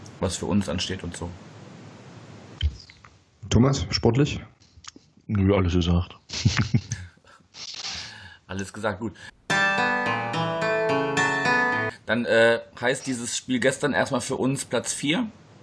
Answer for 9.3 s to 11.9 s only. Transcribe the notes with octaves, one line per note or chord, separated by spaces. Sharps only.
G3 A5
B3
A#2
E3
A3
C#3
F#3 A5
B3
A2